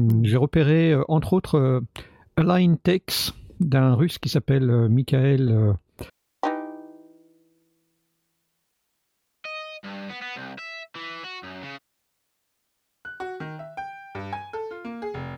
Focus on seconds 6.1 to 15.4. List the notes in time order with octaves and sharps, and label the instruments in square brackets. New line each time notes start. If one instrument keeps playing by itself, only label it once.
[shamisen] E3 D#4 G4
[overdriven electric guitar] D#5
G2
B3
B3
C2
E5
E3
F#4
F#2
C#3
[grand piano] F#6
F#4
D#3
E5
G5
G2
G#5
A4
F4
A#3
G#4
F1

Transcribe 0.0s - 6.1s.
J'ai repéré euh, entre autres euh, Align Text d'un russe qui s'appelle Mikhail